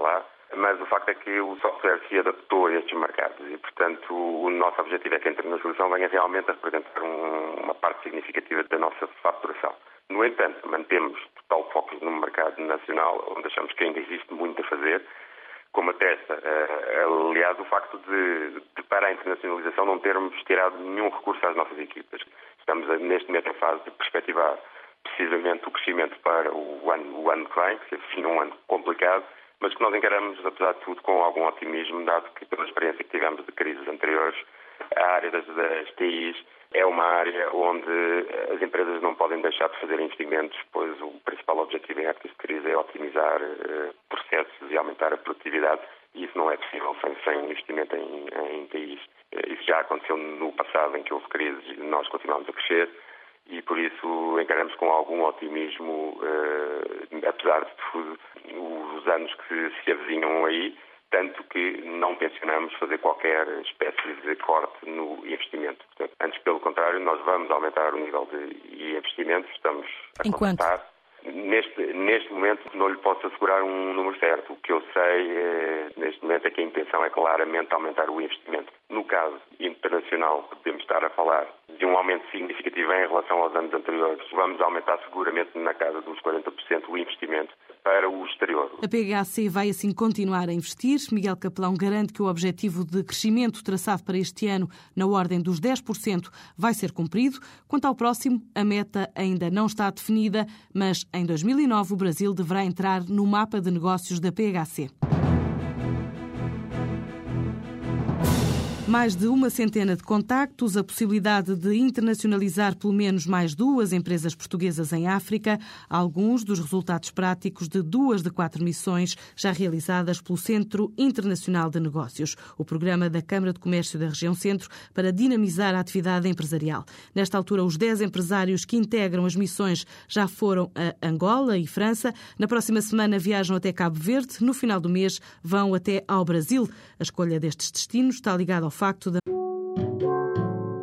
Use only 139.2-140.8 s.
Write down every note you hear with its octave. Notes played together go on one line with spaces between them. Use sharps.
G#3 F#4
G#2 B2 G3
C#3 F#4 A4 C5
A2 C#3 E3 F#3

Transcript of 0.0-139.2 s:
lá, mas o facto é que o software se adaptou a estes mercados e, portanto, o nosso objetivo é que a internacionalização venha realmente a representar um, uma parte significativa da nossa faturação. No entanto, mantemos total foco no mercado nacional, onde achamos que ainda existe muito a fazer, como atesta, uh, aliás, o facto de, de, para a internacionalização, não termos tirado nenhum recurso às nossas equipas. Estamos neste momento em fase de perspectivar precisamente o crescimento para o ano, o ano que vem, que se um ano complicado, mas que nós encaramos, apesar de tudo, com algum otimismo, dado que pela experiência que tivemos de crises anteriores, a área das, das TIs é uma área onde as empresas não podem deixar de fazer investimentos, pois o principal objetivo em épocas de crise é otimizar uh, processos e aumentar a produtividade, e isso não é possível sem, sem investimento em, em TIs. Uh, isso já aconteceu no passado, em que houve crises e nós continuamos a crescer, e por isso encaramos com algum otimismo, uh, apesar de tudo, os anos que se avizinham aí, tanto que não tencionamos fazer qualquer espécie de corte no investimento. Portanto, antes, pelo contrário, nós vamos aumentar o nível de investimento, estamos a Enquanto? Neste, neste momento não lhe posso assegurar um número certo. O que eu sei é, neste momento é que a intenção é claramente aumentar o investimento. No caso internacional, podemos estar a falar de um aumento significativo em relação aos anos anteriores. Vamos aumentar seguramente na casa dos 40% o investimento para o exterior. A PHC vai assim continuar a investir. Miguel Capelão garante que o objetivo de crescimento traçado para este ano, na ordem dos 10%, vai ser cumprido. Quanto ao próximo, a meta ainda não está definida, mas em 2009 o Brasil deverá entrar no mapa de negócios da PHC. Mais de uma centena de contactos, a possibilidade de internacionalizar pelo menos mais duas empresas portuguesas em África, alguns dos resultados práticos de duas de quatro missões já realizadas pelo Centro Internacional de Negócios, o programa da Câmara de Comércio da Região Centro para dinamizar a atividade empresarial. Nesta altura, os dez empresários que integram as missões já foram a Angola e França. Na próxima semana viajam até Cabo Verde. No final do mês vão até ao Brasil. A escolha destes destinos está ligada ao facto da